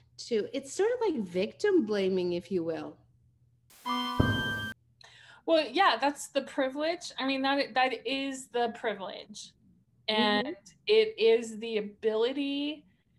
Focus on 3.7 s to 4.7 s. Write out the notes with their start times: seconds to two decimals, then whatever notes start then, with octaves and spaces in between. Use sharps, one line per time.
3.86 B3 B5 C6 D6
4.19 G#2 A3 B3 G6